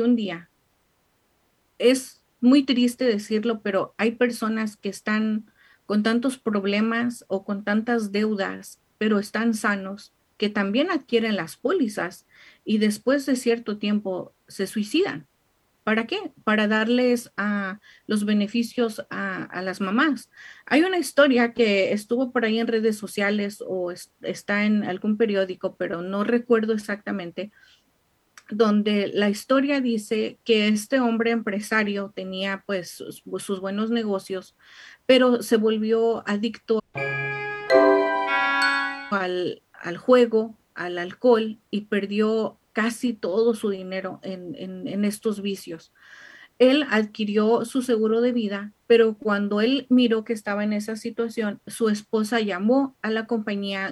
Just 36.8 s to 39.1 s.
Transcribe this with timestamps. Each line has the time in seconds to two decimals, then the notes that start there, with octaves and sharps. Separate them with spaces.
36.95 C#3 G#4 D7
37.70 D4 G4 C5 E5 G5 B5
38.27 C#4
38.62 F#6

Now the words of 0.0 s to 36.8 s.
un día, es muy triste decirlo, pero hay personas que están con tantos problemas o con tantas deudas, pero están sanos, que también adquieren las pólizas y después de cierto tiempo se suicidan. ¿Para qué? Para darles a los beneficios a, las mamás. Hay una historia que estuvo por ahí en redes sociales o está en algún periódico, pero no recuerdo exactamente, donde la historia dice que este hombre empresario tenía pues sus, buenos negocios, pero se volvió adicto